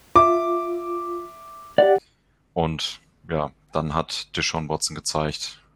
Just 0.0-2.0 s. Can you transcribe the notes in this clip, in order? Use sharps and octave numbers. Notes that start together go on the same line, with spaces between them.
F4 E5 D6
G4 D5 F#5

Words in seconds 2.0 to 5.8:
Und ja, dann hat Deshaun Watson gezeigt,